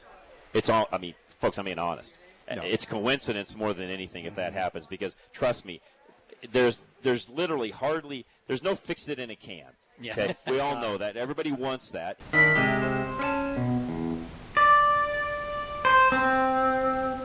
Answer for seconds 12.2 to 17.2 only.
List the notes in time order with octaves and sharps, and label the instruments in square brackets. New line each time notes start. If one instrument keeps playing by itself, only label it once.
[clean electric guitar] D#3 D4 [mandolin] E5 B5
[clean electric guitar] C3 G#3 G4
[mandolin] C5
[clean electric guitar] C#4 C#5 A5
B2
E2
[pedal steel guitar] D5
C5
C4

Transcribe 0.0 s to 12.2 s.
It's all. I mean, folks. I'm being honest. No. It's coincidence more than anything if that happens. Because trust me, there's there's literally hardly there's no fix it in a can. Yeah. Okay? we all know that. Everybody wants that.